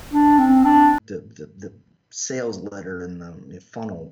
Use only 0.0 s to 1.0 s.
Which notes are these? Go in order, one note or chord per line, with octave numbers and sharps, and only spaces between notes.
D4
C4
D4